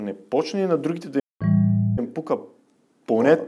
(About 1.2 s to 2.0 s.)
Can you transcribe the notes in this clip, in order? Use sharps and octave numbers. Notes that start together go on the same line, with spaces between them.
A2 E3 G3